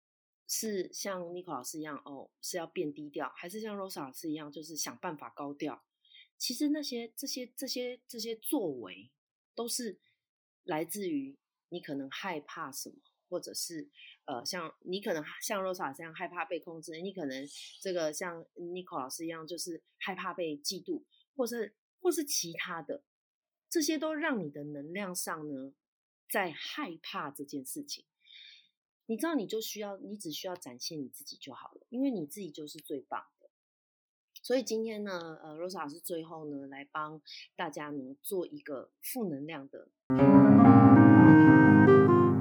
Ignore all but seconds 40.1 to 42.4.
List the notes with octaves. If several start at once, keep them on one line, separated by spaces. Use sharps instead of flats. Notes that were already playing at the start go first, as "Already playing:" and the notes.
Already playing: C3
C#3
G3
C3
G#3
G#2
A#3
A#2 C4
C3
D#4
F3
D#3
C3
G#2
G#2 G4
F4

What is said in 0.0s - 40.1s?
是像 Nico 老师一样哦，是要变低调，还是像 Rosa 老师一样，就是想办法高调，其实那些这些这些这些作为，都是来自于你可能害怕什么。或者是 呃，像你可能像 Rosa 这样害怕被控制，你可能 这个像 Nico 老师一样，就是害怕被嫉妒，或是或是其他的，这些都让你的能量上呢在害怕这件事情。你知道，你就需要你只需要展现你自己就好了，因为你自己就是最棒的。所以今天呢，呃，Rosa 老师最后呢来帮 大家呢做一个负能量的